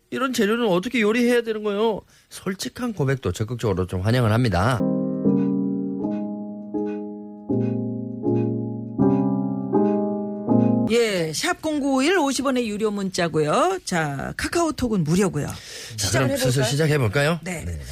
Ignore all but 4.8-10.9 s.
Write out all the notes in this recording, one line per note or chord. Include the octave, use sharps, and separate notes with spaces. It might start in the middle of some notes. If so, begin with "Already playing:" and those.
Already playing: D#3 G3 C4 D#4
C#3 G3 A#3
G#3 D#4 G#4
G#3 D#4 G#4
A#2 G#3 C4 G4
A#2 G#3 C#4 F4 G#4
C3 G3 C#4 G4
G#3 D#4 G4
A#2 G#3 C4